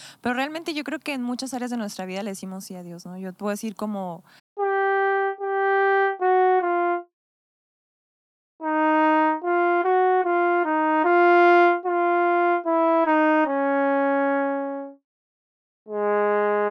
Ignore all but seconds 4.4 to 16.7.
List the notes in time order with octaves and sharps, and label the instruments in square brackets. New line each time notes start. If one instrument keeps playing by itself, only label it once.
[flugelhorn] G4
G4
F#4
F4
D#4
F4
F#4
F4
D#4
F4
F4
E4
D#4
C#4
G#3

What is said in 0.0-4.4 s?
pero realmente yo creo que en muchas áreas de nuestra vida le decimos sí a Dios, ¿no? Yo puedo decir como,